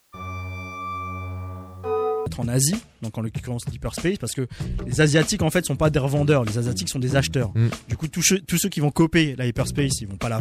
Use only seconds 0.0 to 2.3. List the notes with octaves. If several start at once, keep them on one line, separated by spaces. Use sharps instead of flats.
F#2 D6
B3 A4 D#6